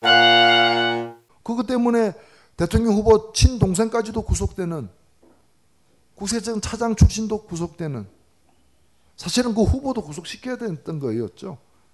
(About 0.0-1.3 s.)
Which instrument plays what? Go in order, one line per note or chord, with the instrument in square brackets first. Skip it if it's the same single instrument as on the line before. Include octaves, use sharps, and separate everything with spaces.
[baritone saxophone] A#2 [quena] F5 [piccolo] F#5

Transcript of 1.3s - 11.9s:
그것 때문에 대통령 후보 친동생까지도 구속되는 국세청 차장 출신도 구속되는 사실은 그 후보도 구속시켜야 됐던 거였죠.